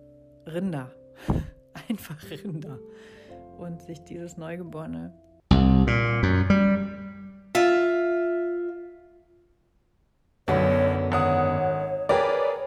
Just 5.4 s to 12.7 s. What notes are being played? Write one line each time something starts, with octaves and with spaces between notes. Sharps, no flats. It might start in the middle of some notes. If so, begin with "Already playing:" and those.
C2
A#2
F#2
G3
F4 E5
B1 F#2 D3 B3 C#5
G#1 C#5 F#5 D#6
G#4 A#4 B4 C#5 D5 G5 G#5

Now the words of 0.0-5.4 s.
Rinder. einfach Rinder. Und sich dieses Neugeborene